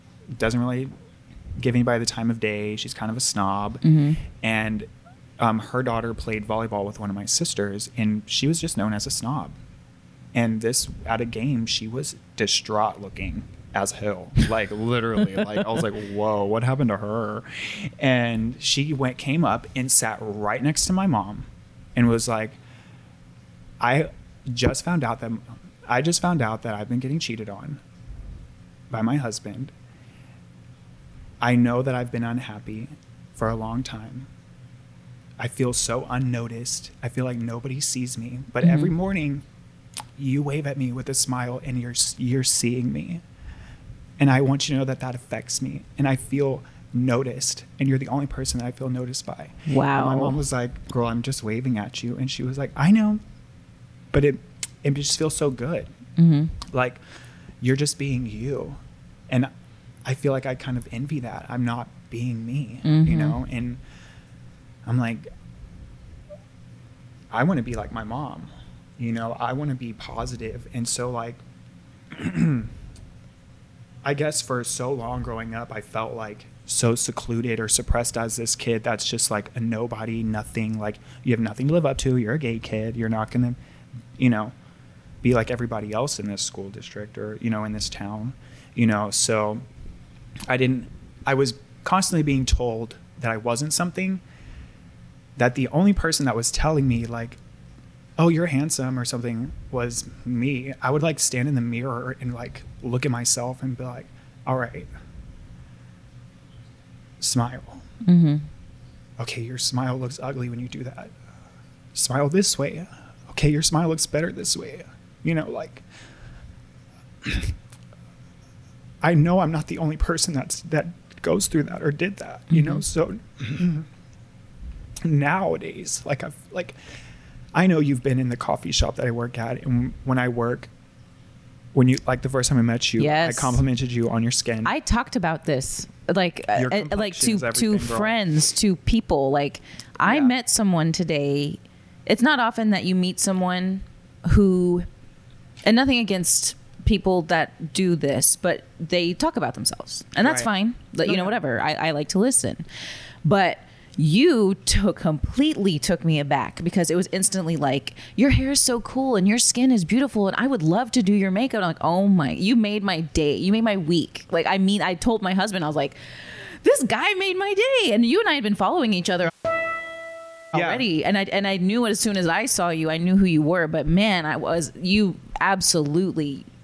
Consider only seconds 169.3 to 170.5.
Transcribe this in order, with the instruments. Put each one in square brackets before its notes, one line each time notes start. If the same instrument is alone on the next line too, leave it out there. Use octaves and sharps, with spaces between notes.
[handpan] E5